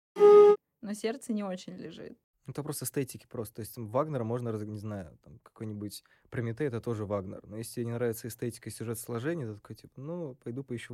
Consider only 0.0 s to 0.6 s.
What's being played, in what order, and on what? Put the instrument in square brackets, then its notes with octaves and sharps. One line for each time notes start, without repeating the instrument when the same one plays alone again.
[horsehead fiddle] G#4